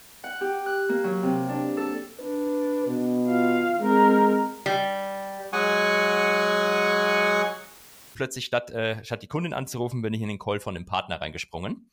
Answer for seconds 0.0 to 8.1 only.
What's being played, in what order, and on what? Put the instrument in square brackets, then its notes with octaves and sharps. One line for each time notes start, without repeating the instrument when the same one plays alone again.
[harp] F#5
G4
F#6
A#3
F#3
C3
D4
A4
[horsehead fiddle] D4 [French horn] B4
[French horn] B2
[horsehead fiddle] F4 F5
[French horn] G#3 [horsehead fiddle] C4 A#4
[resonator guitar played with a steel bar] G3
[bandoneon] F#3 G#3 F#5 G#5 C#6 D#6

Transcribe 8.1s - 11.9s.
plötzlich statt, äh, statt die Kundin anzurufen, bin ich in den Call von dem Partner reingesprungen.